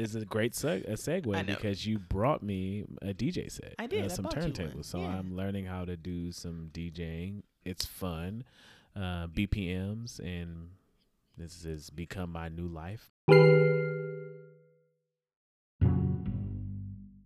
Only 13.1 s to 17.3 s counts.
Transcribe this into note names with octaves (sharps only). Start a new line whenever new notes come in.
D#3 G4 G#4 B4 F6 C7
F2 A#2 C#3 F#3
G1